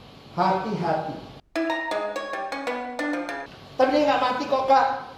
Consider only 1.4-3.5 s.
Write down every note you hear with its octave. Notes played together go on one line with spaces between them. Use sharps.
E4
A#5
G#3
C#5
G3
C#4
B3
D4
F3
C#3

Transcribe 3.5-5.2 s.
Tapi dia nggak mati kok kak.